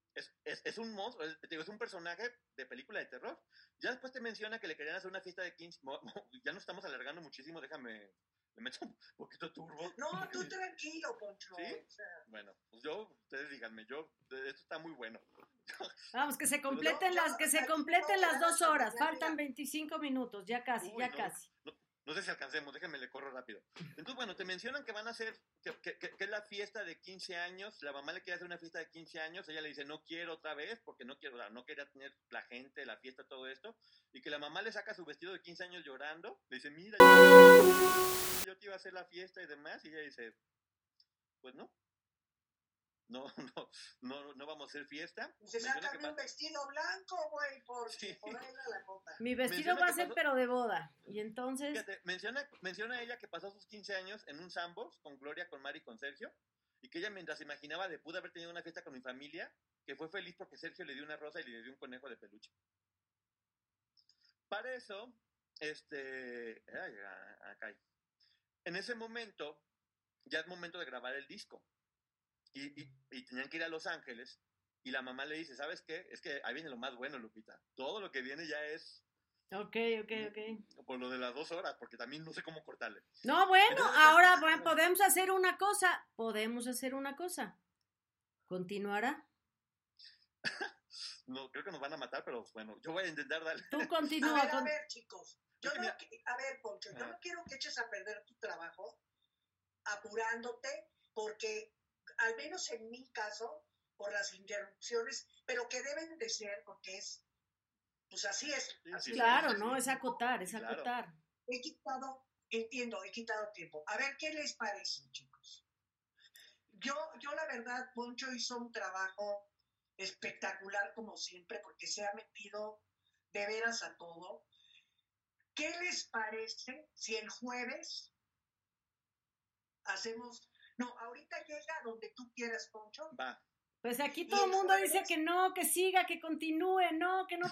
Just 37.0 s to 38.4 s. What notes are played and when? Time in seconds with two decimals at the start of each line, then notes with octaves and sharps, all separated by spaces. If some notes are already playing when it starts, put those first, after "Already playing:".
Already playing: F#3 C#4 B4
37.64 F#4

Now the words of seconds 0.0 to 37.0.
Es, es, es, un monstruo, es, es, un personaje de película de terror. Ya después te menciona que le querían hacer una fiesta de 15. Ya nos estamos alargando muchísimo, déjame le meto un poquito turbo. No, tú tranquilo, Poncho. ¿Sí? Bueno, pues yo, ustedes díganme, yo, esto está muy bueno. Vamos, que se completen las, que se completen las dos horas, faltan 25 minutos, ya casi, ya casi. No sé si alcancemos, déjenme le corro rápido. Entonces, bueno, te mencionan que van a hacer, que, es la fiesta de 15 años, la mamá le quiere hacer una fiesta de 15 años, ella le dice, no quiero otra vez, porque no quiero, no quería tener la gente, la fiesta, todo esto, y que la mamá le saca su vestido de 15 años llorando, le dice, mira,